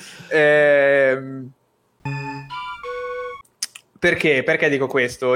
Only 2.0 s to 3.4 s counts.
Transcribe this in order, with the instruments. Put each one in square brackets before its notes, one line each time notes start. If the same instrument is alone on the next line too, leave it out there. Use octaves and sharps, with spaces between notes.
[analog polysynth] C#3 A5 D#7
[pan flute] B5 [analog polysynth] D6 F6
[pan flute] B4 [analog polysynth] C#6